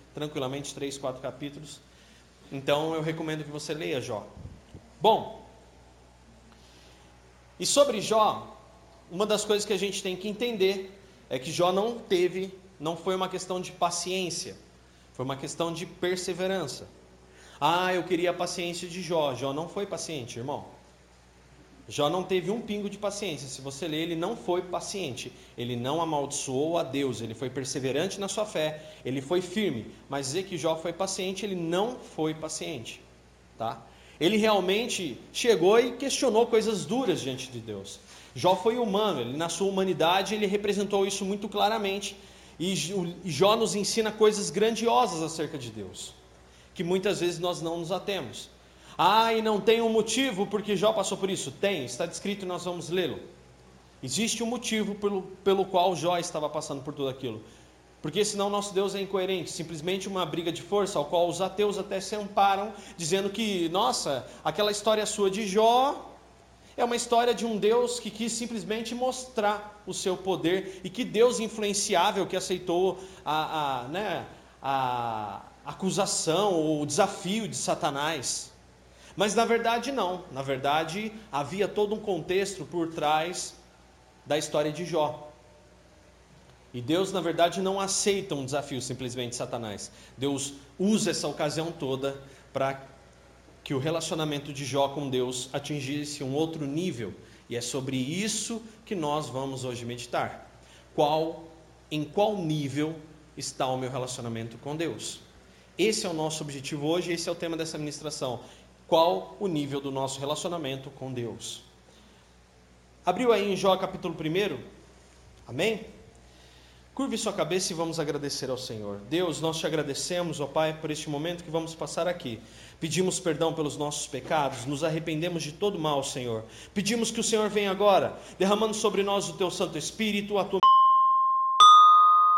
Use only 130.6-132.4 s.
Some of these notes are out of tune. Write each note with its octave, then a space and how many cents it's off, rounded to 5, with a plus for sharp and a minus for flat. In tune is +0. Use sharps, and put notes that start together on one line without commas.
C6 +20
D#6 -10